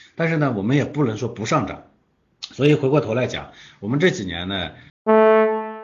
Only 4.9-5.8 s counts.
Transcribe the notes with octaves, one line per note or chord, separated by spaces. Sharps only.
A3